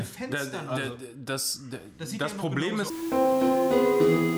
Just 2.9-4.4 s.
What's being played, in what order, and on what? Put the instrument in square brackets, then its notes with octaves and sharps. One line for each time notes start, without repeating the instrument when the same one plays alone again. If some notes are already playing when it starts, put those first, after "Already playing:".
Already playing: [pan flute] E4
[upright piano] C4
[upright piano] C4 [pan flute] F4
[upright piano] B3 [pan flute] G#4
[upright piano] E3 [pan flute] G#4